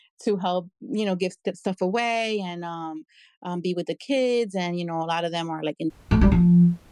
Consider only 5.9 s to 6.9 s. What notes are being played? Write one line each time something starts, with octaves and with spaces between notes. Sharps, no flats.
A3
G3
F3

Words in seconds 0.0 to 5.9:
to help you know give stuff away and um, um, be with the kids and you know a lot of them are like in